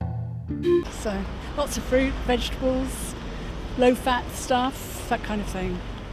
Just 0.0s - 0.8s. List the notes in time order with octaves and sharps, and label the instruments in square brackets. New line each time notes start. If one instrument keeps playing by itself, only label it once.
[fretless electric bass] E2 A#2
D2 D4
[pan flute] F4